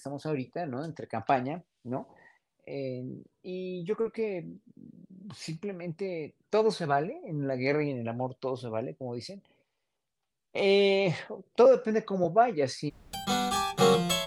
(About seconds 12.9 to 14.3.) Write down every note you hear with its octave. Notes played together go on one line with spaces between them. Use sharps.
G5
G3 B3 D4
G4 G#5 A5 D6
C#3 F#3 G3 A#3 C4 C#4
F3
C#5 E5 A5 C6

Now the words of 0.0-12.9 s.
estamos ahorita, ¿no? Entre campaña, ¿no? Eh, y yo creo que simplemente todo se vale, en la guerra y en el amor todo se vale, como dicen. Eh, todo depende cómo vayas, si